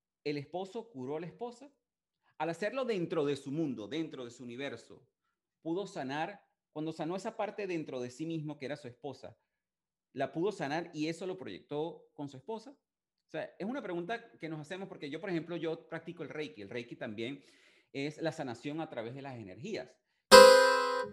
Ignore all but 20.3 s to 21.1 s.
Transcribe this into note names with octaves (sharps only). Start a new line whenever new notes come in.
C4 G#4 B4 C5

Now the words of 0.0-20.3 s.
el esposo curó a la esposa. Al hacerlo dentro de su mundo, dentro de su universo, pudo sanar, cuando sanó esa parte dentro de sí mismo que era su esposa, la pudo sanar y eso lo proyectó con su esposa? O sea, es una pregunta que nos hacemos porque yo, por ejemplo, yo practico el Reiki. El Reiki también es la sanación a través de las energías.